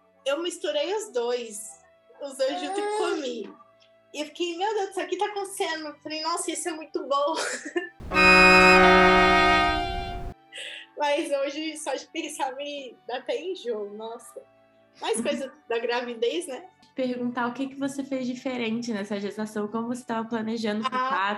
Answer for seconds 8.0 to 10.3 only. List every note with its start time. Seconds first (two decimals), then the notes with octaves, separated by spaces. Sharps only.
8.15 F#3 D#4 E6 D#7
8.80 F5 G5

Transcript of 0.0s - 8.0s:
Eu misturei os dois. Os dois junto e comi. E eu fiquei, meu Deus, isso aqui tá acontecendo. Eu falei, nossa, isso é muito bom.